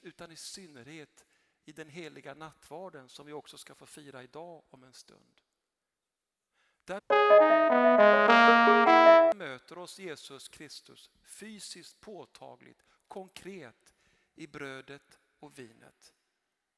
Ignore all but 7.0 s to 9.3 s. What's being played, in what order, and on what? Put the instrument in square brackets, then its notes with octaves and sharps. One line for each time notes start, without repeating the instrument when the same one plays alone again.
[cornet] G#4 [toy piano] C#5
[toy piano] D#5
[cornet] D#4
[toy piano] E5
[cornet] B3
[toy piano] E5
[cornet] G#3 [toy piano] D#5
[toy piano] C#5
[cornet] A#3 [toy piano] A#4
[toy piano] A#4
G#4
[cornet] E4 [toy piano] F#5
[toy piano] E5